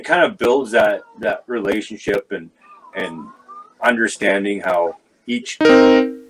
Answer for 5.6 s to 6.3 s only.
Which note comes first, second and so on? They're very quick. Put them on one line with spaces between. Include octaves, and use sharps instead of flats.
D#4 A#4 C4